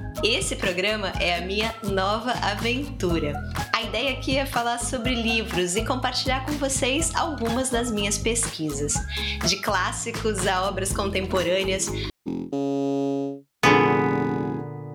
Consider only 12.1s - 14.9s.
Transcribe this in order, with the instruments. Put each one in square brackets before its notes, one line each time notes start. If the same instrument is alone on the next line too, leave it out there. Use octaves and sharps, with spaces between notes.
[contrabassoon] F1
C#3
[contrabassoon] F1 [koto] A#2 D3 B3 [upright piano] G#4